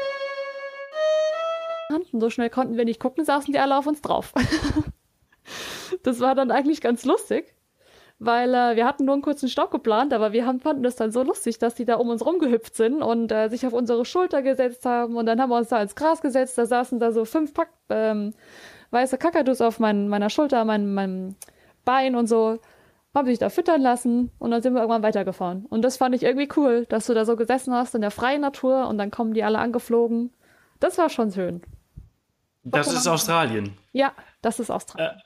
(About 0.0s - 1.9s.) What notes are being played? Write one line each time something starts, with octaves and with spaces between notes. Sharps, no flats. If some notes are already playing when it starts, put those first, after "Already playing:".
Already playing: C#5
D#5
E5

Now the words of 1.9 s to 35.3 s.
Hand. Und so schnell konnten wir nicht gucken, saßen die alle auf uns drauf. das war dann eigentlich ganz lustig, weil äh, wir hatten nur einen kurzen Stopp geplant, aber wir haben, fanden das dann so lustig, dass die da um uns rumgehüpft sind und äh, sich auf unsere Schulter gesetzt haben. Und dann haben wir uns da ins Gras gesetzt. Da saßen da so fünf Pack ähm, weiße Kakadus auf mein, meiner Schulter, meinem, meinem Bein und so. Haben sich da füttern lassen und dann sind wir irgendwann weitergefahren. Und das fand ich irgendwie cool, dass du da so gesessen hast in der freien Natur und dann kommen die alle angeflogen. Das war schon schön. Das ist Australien. Ja, das ist Australien.